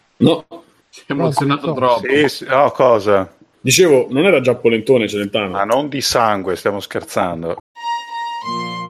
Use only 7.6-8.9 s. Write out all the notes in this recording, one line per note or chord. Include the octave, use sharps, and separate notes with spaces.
A#5
A#5
A#2 F3 C6